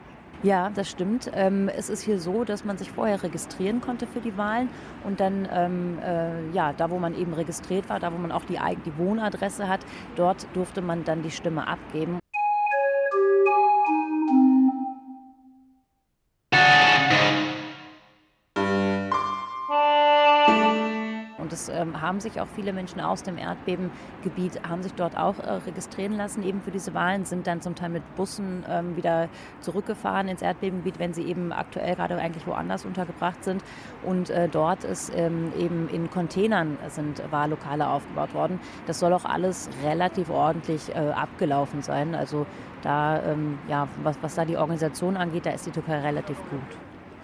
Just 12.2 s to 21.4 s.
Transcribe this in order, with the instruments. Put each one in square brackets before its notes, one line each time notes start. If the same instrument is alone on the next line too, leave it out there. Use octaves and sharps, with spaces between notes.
[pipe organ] G#5
C#5
G4
G#5
D#4
C4
[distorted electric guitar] C#3 D4 [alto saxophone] F#5
[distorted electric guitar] G#2 C#3 [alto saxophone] D#4
[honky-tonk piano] G2
C6 D6
[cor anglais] D4
[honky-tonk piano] A3 E7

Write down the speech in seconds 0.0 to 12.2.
Ja, das stimmt. Ähm, es ist hier so, dass man sich vorher registrieren konnte für die Wahlen und dann, ähm, äh, ja, da wo man eben registriert war, da wo man auch die, die Wohnadresse hat, dort durfte man dann die Stimme abgeben.